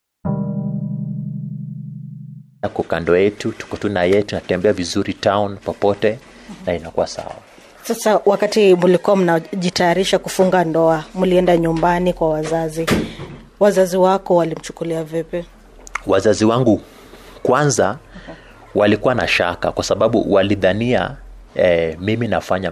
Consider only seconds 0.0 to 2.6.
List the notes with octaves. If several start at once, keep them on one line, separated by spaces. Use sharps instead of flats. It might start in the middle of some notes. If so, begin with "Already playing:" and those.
C3 D#3 G3 G#3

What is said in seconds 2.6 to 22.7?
ako kando yetu tuko tu na yeye tunatembea vizuri town popote na inakuwa sawa sasa wakati mlikuwa mnajitayarisha kufunga ndoa mlienda nyumbani kwa wazazi. Wazazi wako walimchukulia vipi? Wazazi wangu kwanza walikuwa na shaka kwa sababu walidhania eh, mimi nafanya